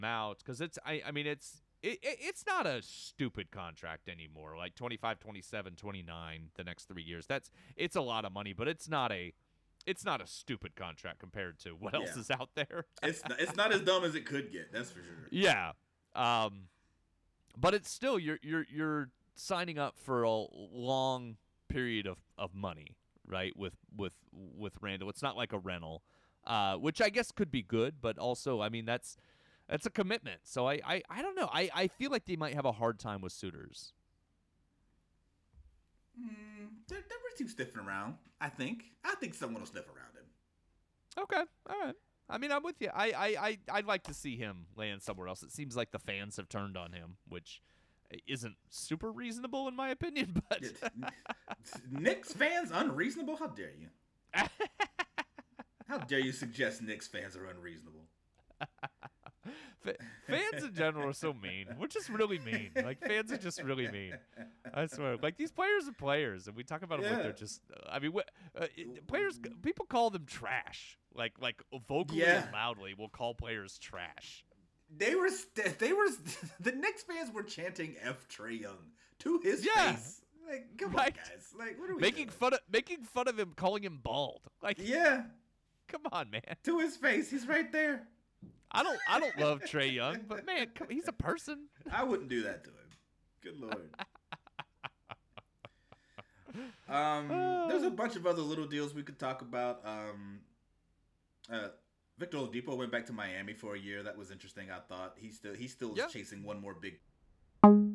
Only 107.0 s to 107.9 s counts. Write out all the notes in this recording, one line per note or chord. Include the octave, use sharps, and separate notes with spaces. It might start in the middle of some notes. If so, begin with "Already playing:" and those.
G#3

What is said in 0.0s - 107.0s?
out because it's. I. I mean, it's. It, it, it's not a stupid contract anymore. Like 25, 27, 29 the next three years. That's it's a lot of money, but it's not a. It's not a stupid contract compared to what else Yeah. is out there. It's not, it's not as dumb as it could get. That's for sure. Yeah. Um but it's still you're you're you're signing up for a long period of, of money, right? With with with Randle. It's not like a rental. Uh which I guess could be good, but also I mean that's that's a commitment. So I I, I don't know. I, I feel like they might have a hard time with suitors. Mm, they're, they're too sniffing around. I think. I think someone will sniff around him. Okay. All right. I mean, I'm with you. I, I, I, I'd like to see him land somewhere else. It seems like the fans have turned on him, which isn't super reasonable in my opinion, but Knicks fans unreasonable? How dare you? How dare you suggest Knicks fans are unreasonable? Fa- fans in general are so mean. We're just really mean. Like fans are just really mean. I swear. Like these players are players, and we talk about them like they're just. I mean, what, uh, players. People call them trash. Like like vocally Yeah. and loudly, will call players trash. They were st- they were the Knicks fans were chanting F Trae Young to his Yeah. face. Like, come Right. on, guys. Like, what are we Making doing? fun of making fun of him, calling him bald. Like, Yeah, come on, man. to his face. He's right there. I don't I don't love Trae Young, but man, come, he's a person. I wouldn't do that to him. Good lord. um, there's a bunch of other little deals we could talk about. Um, uh, Victor Oladipo went back to Miami for a year. That was interesting. I thought he still he still is chasing one more big